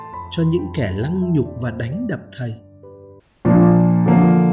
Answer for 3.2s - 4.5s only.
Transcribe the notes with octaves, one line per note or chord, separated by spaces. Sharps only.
A#2 F3 A#3 D4
D3 F3 A#3